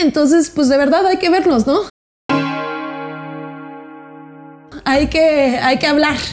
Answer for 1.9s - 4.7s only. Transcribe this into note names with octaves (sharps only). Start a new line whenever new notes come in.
D#3 C#4 C6 E7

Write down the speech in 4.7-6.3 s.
Hay que, hay que hablar.